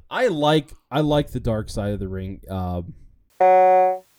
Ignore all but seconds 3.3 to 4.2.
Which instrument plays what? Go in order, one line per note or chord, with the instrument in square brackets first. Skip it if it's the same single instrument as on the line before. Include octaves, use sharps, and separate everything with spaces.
[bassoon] F#3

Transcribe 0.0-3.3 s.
I like I like the Dark Side of the Ring um,